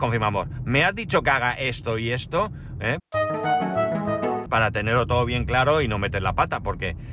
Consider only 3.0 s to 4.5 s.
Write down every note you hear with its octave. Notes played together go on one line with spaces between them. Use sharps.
G#2 D#5
D#3 A3
D#3 F#5
F#3 A3 C#4 F#4
A2 E5
E3 G#3
A2 D#5
G#3 B3 F#4 A4